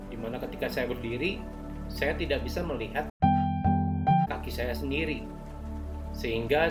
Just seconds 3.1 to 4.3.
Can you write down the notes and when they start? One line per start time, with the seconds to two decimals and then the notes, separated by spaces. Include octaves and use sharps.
3.22 F2 D#3 G3 B3 G5
3.64 F2 D#3 G3 B3 G5
4.07 D3 F3 G5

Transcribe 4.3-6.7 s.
kaki saya sendiri. Sehingga